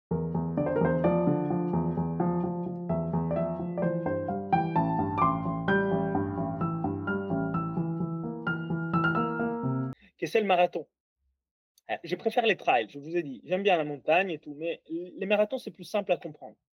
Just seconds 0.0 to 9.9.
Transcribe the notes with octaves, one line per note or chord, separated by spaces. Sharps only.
E2 A#4
E2
D3 D5
C5
A#4
E2 C5
F3 D5
D3
F3
E2
E2
F3
F3
F3
E2 E5
E2
D5
F3 E5
F3
D5
E3 C5
G2 C5
G3 F5
E3 G5
A1 A5
G2
D6
A1 C6
A1
G3 G6
A1
G2
A1
E3 E6
G2
G3 F6
A1
E3 E6
E3
E3
A#3
E3 F6
E3
E3 E6
F6
A#3 E6
A#3
C3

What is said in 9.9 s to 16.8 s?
qui est celle marathon. Euh, je préfère les trails, je vous ai dit. J'aime bien la montagne et tout, mais les marathons, c'est plus simple à comprendre